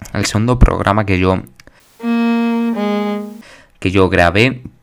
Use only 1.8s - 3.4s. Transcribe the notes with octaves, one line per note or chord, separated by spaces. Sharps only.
A#3
G#3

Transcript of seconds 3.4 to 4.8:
que yo grabé